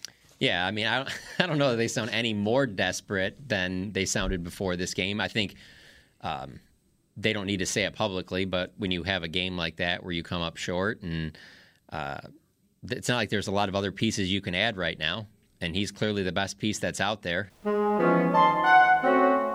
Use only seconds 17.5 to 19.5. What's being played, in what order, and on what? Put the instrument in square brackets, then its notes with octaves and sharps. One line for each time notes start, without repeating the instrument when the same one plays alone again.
[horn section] G#3
E3 F3 B3 C#4
D#3 D#5 A5 C6
F#5
A3 C4 C#4 F#4